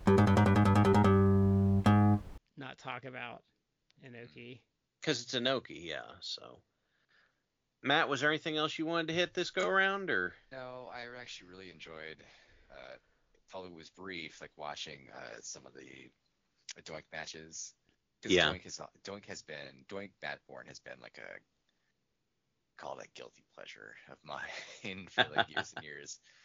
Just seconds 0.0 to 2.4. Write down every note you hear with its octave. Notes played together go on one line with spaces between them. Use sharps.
G2
G#2
G2
G#2
G2
G#2
G2
G#2
G2
G#2
G2
G#2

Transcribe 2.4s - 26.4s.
not talk about Inoki. Because it's Inoki, yeah. So, Matt, was there anything else you wanted to hit this go around, or No, I actually really enjoyed. Uh, although it was brief, like watching uh, some of the Doink matches. 'Cause Yeah. Doink has Doink has been Doink Matt Borne has been like a call it a guilty pleasure of mine for like years and years.